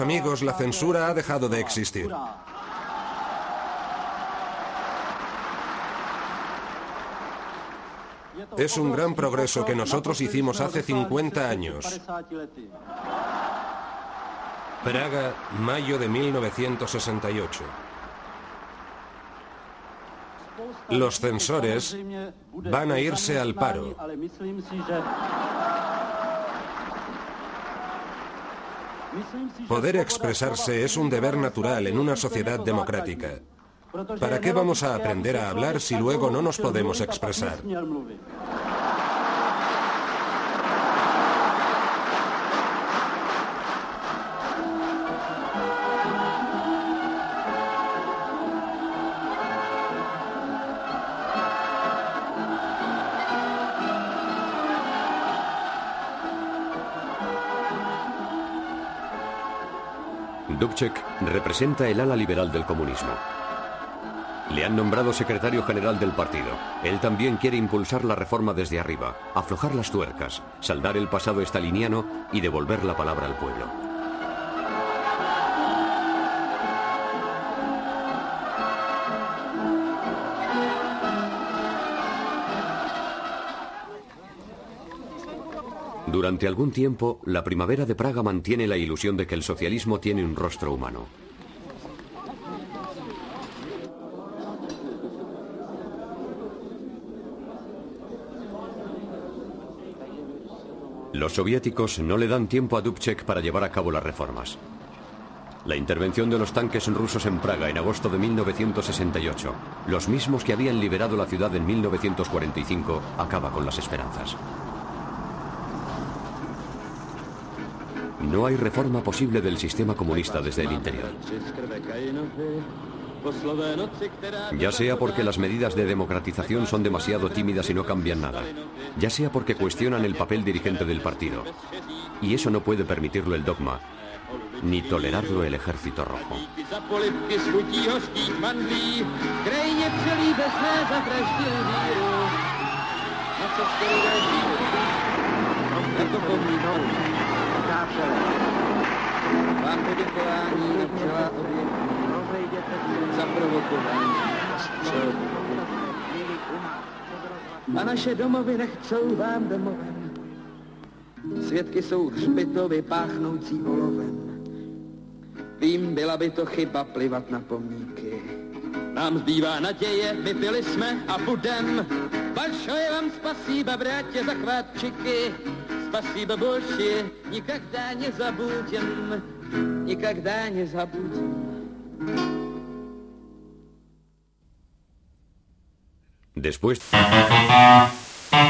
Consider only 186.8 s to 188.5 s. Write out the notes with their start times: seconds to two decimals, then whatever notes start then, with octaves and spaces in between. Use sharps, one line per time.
186.94 G#2
187.12 A2
187.31 A#2
187.49 B2
188.33 D3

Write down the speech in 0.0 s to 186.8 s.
amigos, la censura ha dejado de existir. Es un gran progreso que nosotros hicimos hace 50 años. Praga, mayo de 1968. Los censores van a irse al paro. Poder expresarse es un deber natural en una sociedad democrática. ¿Para qué vamos a aprender a hablar si luego no nos podemos expresar? Representa el ala liberal del comunismo. Le han nombrado secretario general del partido. Él también quiere impulsar la reforma desde arriba, aflojar las tuercas, saldar el pasado estaliniano y devolver la palabra al pueblo. Durante algún tiempo, la primavera de Praga mantiene la ilusión de que el socialismo tiene un rostro humano. Los soviéticos no le dan tiempo a Dubček para llevar a cabo las reformas. La intervención de los tanques rusos en Praga en agosto de 1968, los mismos que habían liberado la ciudad en 1945, acaba con las esperanzas. No hay reforma posible del sistema comunista desde el interior. Ya sea porque las medidas de democratización son demasiado tímidas y no cambian nada, ya sea porque cuestionan el papel dirigente del partido. Y eso no puede permitirlo el dogma, ni tolerarlo el ejército rojo. Vám poděkování za celá obětí. za provokování. A naše domovy nechcou vám domovem. Svědky jsou hřbitovy páchnoucí olovem. Vím, byla by to chyba plivat na pomníky. Nám zbývá naděje, vypili jsme a budem. Большое vám spasíba, bratě, za chvátčiky. Спасибо большое, никогда не забудем, никогда не забудем. Después